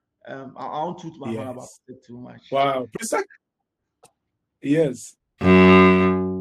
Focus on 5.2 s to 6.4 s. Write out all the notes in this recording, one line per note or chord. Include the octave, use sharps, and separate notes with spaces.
F#2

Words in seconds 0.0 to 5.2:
um, I, I don't toot my horn about it too much. Wow. Presec. Yes.